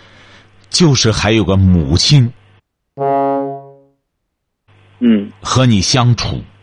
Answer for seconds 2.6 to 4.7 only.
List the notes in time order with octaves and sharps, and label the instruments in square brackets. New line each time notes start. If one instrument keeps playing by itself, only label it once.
[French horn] C#3